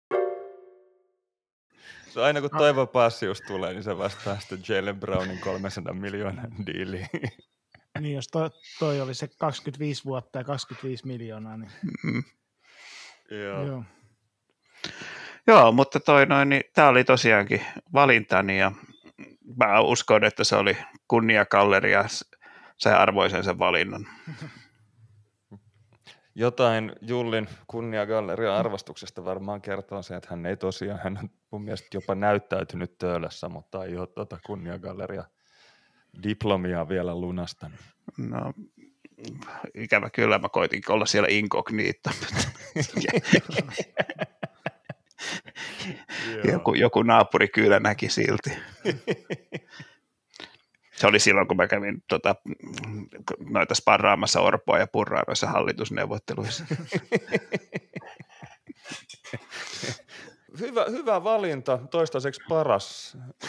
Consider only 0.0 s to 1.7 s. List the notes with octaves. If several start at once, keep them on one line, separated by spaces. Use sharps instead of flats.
F#4 G4 A#4 C5 D5 F5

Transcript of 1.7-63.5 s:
Se aina kun Toivo Passius tulee, niin se vastaa sitten Jalen Brownin 300 miljoonan diiliin. Niin, jos toi, toi oli se 25 vuotta ja 25 miljoonaa, niin Mm. Joo. joo. Joo, mutta toi noin, niin tämä oli tosiaankin valintani ja mä uskon, että se oli kunniakalleri ja s- sai arvoisensa valinnan. Jotain Jullin kunniagallerian arvostuksesta varmaan kertoo se, että hän ei tosiaan, hän on mun mielestä jopa näyttäytynyt töölössä, mutta ei ole tuota kunniagalleria diplomia vielä lunastanut. No, ikävä kyllä, mä koitin olla siellä inkognito. joku, joku naapuri kyllä näki silti. Se oli silloin, kun mä kävin tota, noita sparraamassa Orpoa ja Purraa noissa hallitusneuvotteluissa. Hyvä, hyvä valinta, toistaiseksi paras